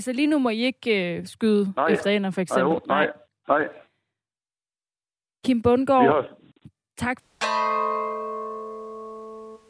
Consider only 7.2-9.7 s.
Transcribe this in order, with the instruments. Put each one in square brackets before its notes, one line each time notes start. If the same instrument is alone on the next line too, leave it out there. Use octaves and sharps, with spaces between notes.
[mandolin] A3 C5 D#5 B5